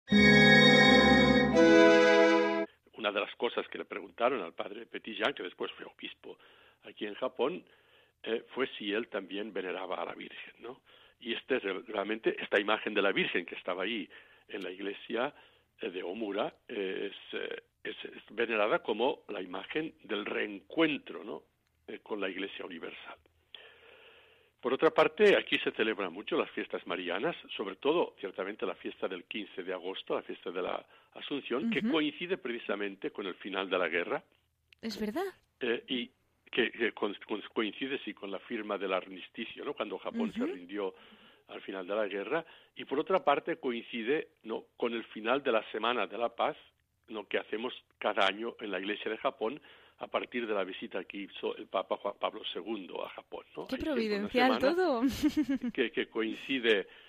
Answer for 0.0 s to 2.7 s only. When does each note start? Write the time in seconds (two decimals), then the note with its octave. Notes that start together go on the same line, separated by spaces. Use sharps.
0.12 D2 G#3 B3 C4 G#6 A#6 C#7
1.55 E4 G#4 B4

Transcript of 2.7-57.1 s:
una de las cosas que le preguntaron al padre Petillán que después fue obispo aquí en Japón eh, fue si él también veneraba a la Virgen ¿no? y este realmente esta imagen de la Virgen que estaba ahí en la iglesia eh, de Omura eh, es, venerada como la imagen del reencuentro ¿no? Con la Iglesia Universal. Por otra parte, aquí se celebran mucho las fiestas marianas, sobre todo, ciertamente, la fiesta del 15 de agosto, la fiesta de la Asunción, que coincide precisamente con el final de la guerra. ¿Es verdad? y que, coincide sí con la firma del armisticio, ¿no? Cuando Japón se rindió al final de la guerra. Y por otra parte coincide no con el final de la semana de la paz no que hacemos cada año en la Iglesia de Japón a partir de la visita que hizo el Papa Juan Pablo II a Japón ¿no? qué providencial todo. que, que coincide